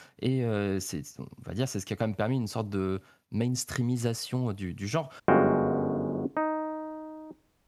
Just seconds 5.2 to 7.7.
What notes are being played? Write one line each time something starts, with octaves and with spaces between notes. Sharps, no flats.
G1 F#2 G#3 F#4 F5 G5
D#4